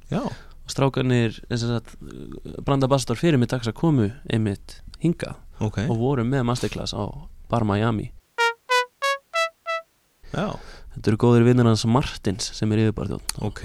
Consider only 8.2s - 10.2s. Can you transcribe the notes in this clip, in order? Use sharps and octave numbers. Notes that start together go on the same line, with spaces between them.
A#4
B4
C#5
E5
E5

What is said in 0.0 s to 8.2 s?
Já, og strákarnir, að brandabastor fyrir með taxa komu einmitt hingað. Ok, og voru með masterclass á Bar Miami.